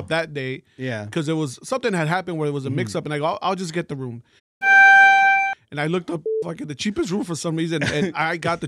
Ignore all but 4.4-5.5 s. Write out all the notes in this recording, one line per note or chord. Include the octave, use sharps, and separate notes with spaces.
G5